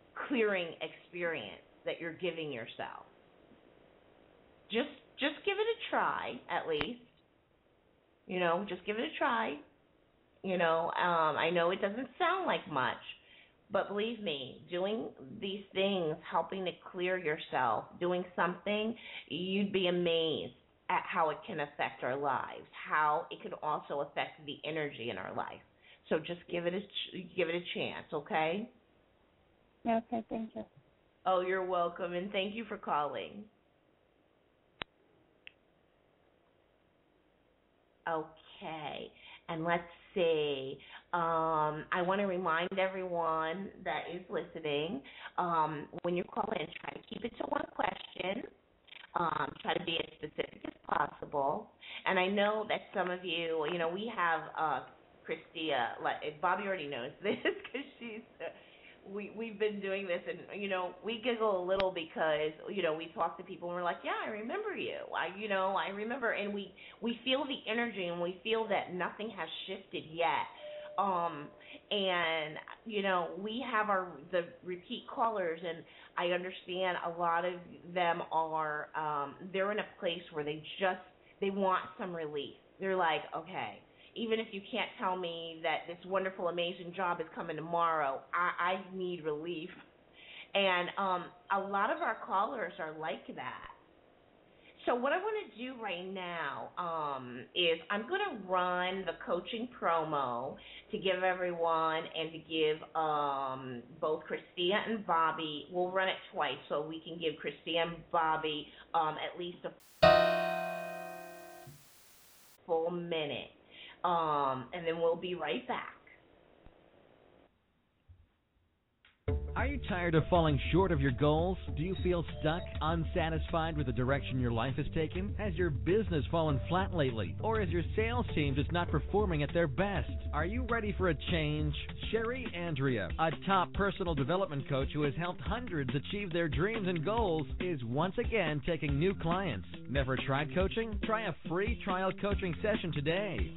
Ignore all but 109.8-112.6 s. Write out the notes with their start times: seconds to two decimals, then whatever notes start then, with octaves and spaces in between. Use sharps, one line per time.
110.03 F3 D#4 F#4 D#5 E5